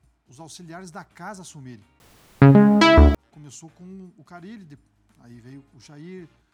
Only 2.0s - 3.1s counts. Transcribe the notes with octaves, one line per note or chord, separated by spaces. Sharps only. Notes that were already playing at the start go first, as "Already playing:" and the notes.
C#3
G#3
E4
D2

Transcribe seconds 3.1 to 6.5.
Começou com o Carilli, de- aí veio o Jair,